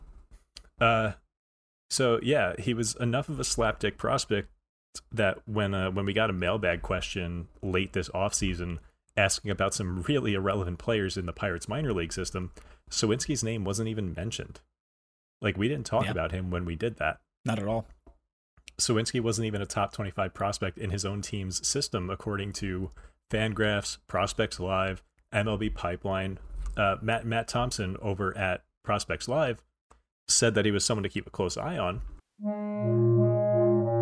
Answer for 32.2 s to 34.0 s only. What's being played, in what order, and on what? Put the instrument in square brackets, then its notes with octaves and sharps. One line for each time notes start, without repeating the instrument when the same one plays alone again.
[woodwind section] G#3
A#2
G#3
A#2
A#2